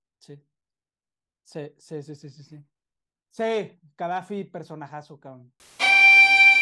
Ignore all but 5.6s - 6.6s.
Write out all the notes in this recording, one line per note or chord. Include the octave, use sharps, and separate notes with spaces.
G5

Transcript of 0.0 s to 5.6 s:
Sí. Sí, sí, sí, sí, sí, sí. Sí, Gaddafi, personajazo, cabrón.